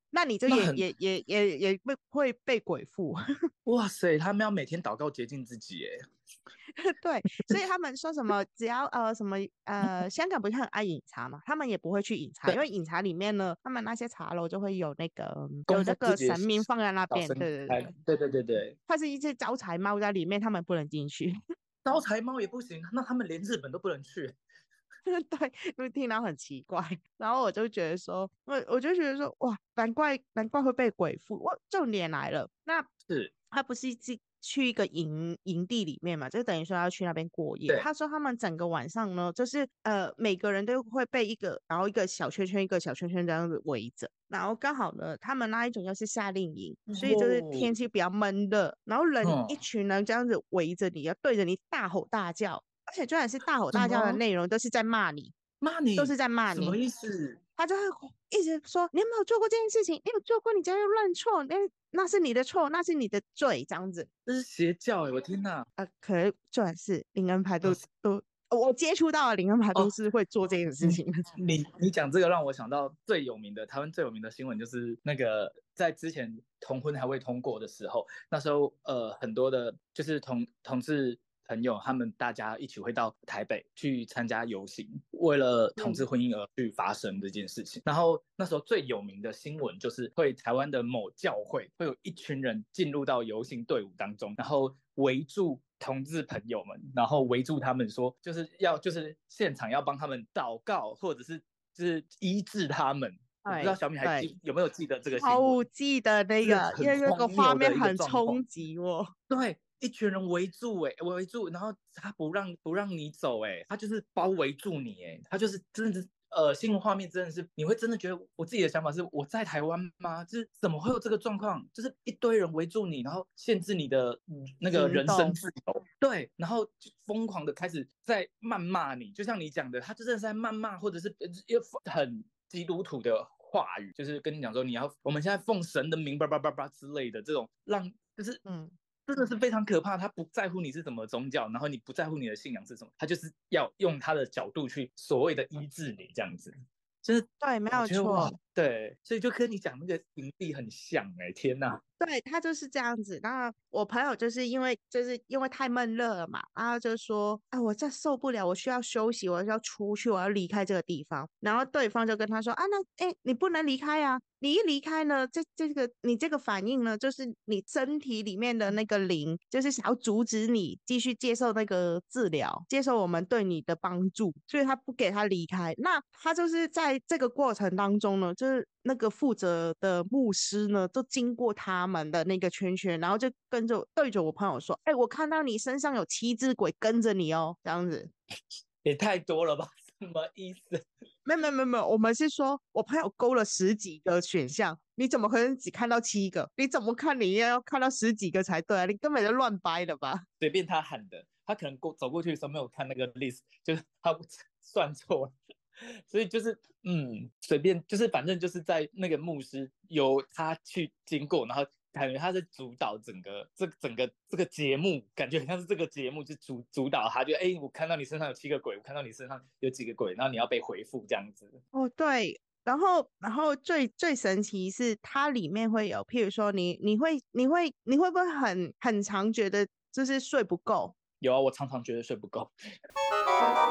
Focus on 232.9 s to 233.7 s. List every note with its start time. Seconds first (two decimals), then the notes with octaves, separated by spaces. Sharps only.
232.96 C#5 A5 C#6
233.11 G#4 D#5 E6 F#6
233.26 F#4 G4 C#5 F5 B5 D6
233.40 A#3 B3 D#4
233.55 C4 D#4 A#4 B4 D6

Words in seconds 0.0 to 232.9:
那你就也也也也也会会被鬼附。哇塞，他们要每天祷告洁净自己耶。对，所以他们说什么，只要呃什么呃，香港不是很爱饮茶嘛，他们也不会去饮茶，因为饮茶里面呢，他们那些茶楼就会有那个有那个神明放在那边，对对对对对对对，它是一些招财猫在里面，他们不能进去。招财猫也不行，那他们连日本都不能去。对，因为听到很奇怪，然后我就觉得说，我我就觉得说，哇，难怪难怪会被鬼附。我重点来了，那是他不是去去一个营营地里面嘛，就等于说要去那边过夜。他说他们整个晚上呢，就是呃每个人都会被一个，然后一个小圈圈一个小圈圈这样子围着，然后刚好呢，他们那一种又是夏令营，所以就是天气比较闷热，然后人一群人这样子围着你，要对着你大吼大叫。而且，就算是大吼大叫的内容，都是在骂你，骂你，都是在骂你。什么意思？他就会一直说：“你有没有做过这件事情？你有做过，你就要认错，那那是你的错，那是你的罪，这样子。”这是邪教哎！我天哪！啊，可能就算是灵恩派都都，我接触到的灵恩派都是会做这件事情。你你讲这个让我想到最有名的台湾最有名的新闻，就是那个在之前同婚还未通过的时候，那时候呃很多的，就是同同志。朋友，他们大家一起会到台北去参加游行，为了同志婚姻而去发生这件事情。嗯、然后那时候最有名的新闻就是，会台湾的某教会会有一群人进入到游行队伍当中，然后围住同志朋友们，然后围住他们说，就是要就是现场要帮他们祷告，或者是就是医治他们。我不知道小米还记有没有记得这个新闻？我记得那个，因为那个画面很冲击哦。对。一群人围住、欸，哎，围住，然后他不让不让你走、欸，哎，他就是包围住你、欸，哎，他就是真的是，呃，新闻画面真的是，你会真的觉得，我自己的想法是，我在台湾吗？就是怎么会有这个状况？就是一堆人围住你，然后限制你的那个人身自由，对，然后就疯狂的开始在谩骂你，就像你讲的，他真的是在谩骂，或者是很基督徒的话语，就是跟你讲说，你要我们现在奉神的名，叭叭叭叭之类的这种，让就是嗯。真的是非常可怕，他不在乎你是什么宗教，然后你不在乎你的信仰是什么，他就是要用他的角度去所谓的医治你这样子，就是对，没有错，对，所以就跟你讲那个营地很像哎、欸，天哪！对，他就是这样子。然后我朋友就是因为就是因为太闷热了嘛，然后就说啊，我这受不了，我需要休息，我要出去，我要离开这个地方。然后对方就跟他说啊，那哎，你不能离开啊。你一离开呢，这这个你这个反应呢，就是你身体里面的那个灵，就是想要阻止你继续接受那个治疗，接受我们对你的帮助，所以他不给他离开。那他就是在这个过程当中呢，就是那个负责的牧师呢，就经过他们的那个圈圈，然后就跟着对着我朋友说：“哎，我看到你身上有七只鬼跟着你哦，这样子也太多了吧。”什么意思？没有没有没有，我们是说，我朋友勾了十几个选项，你怎么可能只看到七个？你怎么看？你要看到十几个才对啊！你根本就乱掰的吧？随便他喊的，他可能过走过去的时候没有看那个 list，就是他 算错了，所以就是嗯，随便就是反正就是在那个牧师由他去经过，然后。感觉他是主导整个这整个这个节目，感觉很像是这个节目就主主导他，就哎，我看到你身上有七个鬼，我看到你身上有几个鬼，然后你要被回复这样子。哦，对，然后，然后最最神奇是它里面会有，譬如说你你会你会你会不会很很常觉得就是睡不够？有啊，我常常觉得睡不够。